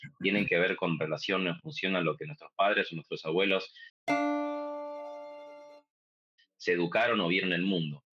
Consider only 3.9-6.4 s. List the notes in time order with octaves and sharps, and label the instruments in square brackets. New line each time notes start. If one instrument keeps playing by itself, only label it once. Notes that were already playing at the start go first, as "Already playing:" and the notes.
[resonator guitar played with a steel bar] D4 F5